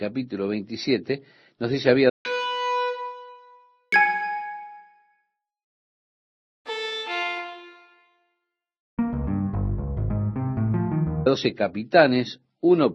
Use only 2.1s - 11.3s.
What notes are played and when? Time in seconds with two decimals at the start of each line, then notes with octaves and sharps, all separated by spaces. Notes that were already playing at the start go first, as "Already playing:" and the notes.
2.26 B4
3.92 G#5 G#6 C#7
6.66 A4
7.08 F4
8.99 A#3
9.13 C#2
9.27 G2
9.54 G1
9.78 C#2
9.97 G#1
10.10 G#2
10.36 C3
10.57 A2
10.74 F3
10.92 D#3
11.07 D#2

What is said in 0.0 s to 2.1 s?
capítulo 27. Nos dice había